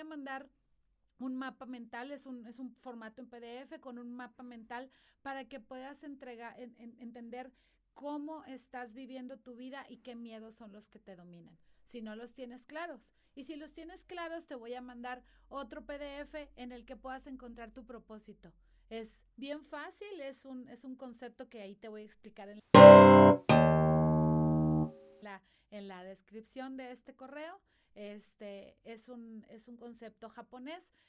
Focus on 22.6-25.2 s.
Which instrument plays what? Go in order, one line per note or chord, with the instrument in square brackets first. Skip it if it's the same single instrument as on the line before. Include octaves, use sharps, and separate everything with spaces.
[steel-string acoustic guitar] G2 C3 E4 C5
D#2